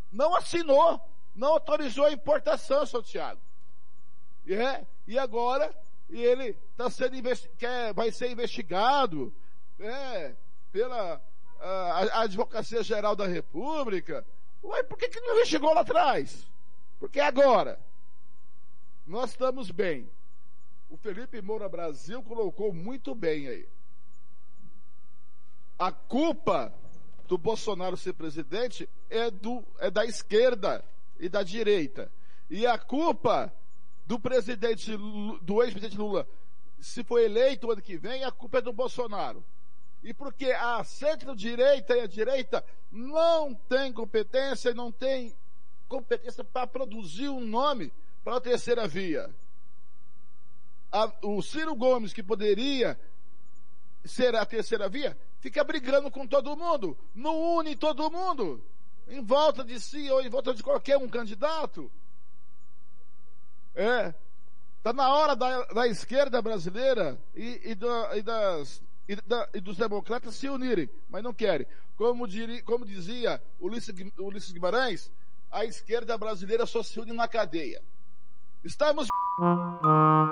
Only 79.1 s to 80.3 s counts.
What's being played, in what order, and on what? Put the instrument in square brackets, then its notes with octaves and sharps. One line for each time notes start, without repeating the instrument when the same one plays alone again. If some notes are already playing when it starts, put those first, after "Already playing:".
Already playing: [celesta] B5 D6
[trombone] F3
[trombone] D#3 [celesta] C6 D#6